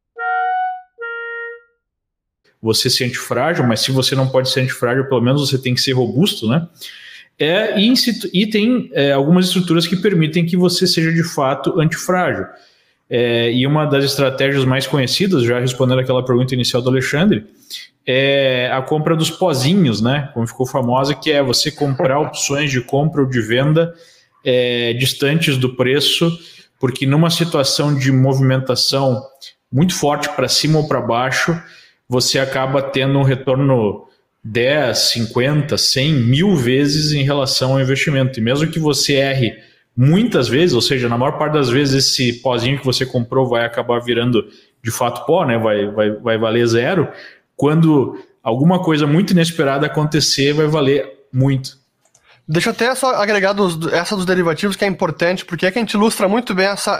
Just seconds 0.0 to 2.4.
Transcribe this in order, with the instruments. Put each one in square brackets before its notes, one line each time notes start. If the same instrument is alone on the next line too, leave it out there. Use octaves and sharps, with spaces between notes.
[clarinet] A#4 [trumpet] F#5
[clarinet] A#4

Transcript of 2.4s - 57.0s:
você ser antifrágil, mas se você não pode ser antifrágil, pelo menos você tem que ser robusto, né? É, e, e tem é, algumas estruturas que permitem que você seja de fato antifrágil. É, e uma das estratégias mais conhecidas, já respondendo aquela pergunta inicial do Alexandre, é a compra dos pozinhos, né? Como ficou famosa, que é você comprar opções de compra ou de venda é, distantes do preço, porque numa situação de movimentação muito forte para cima ou para baixo, você acaba tendo um retorno 10, 50, 100, mil vezes em relação ao investimento. E mesmo que você erre muitas vezes, ou seja, na maior parte das vezes esse pozinho que você comprou vai acabar virando de fato pó, né? Vai, vai, vai valer zero. Quando alguma coisa muito inesperada acontecer, vai valer muito. Deixa eu até só agregar dos, essa dos derivativos que é importante, porque é que a gente ilustra muito bem essa,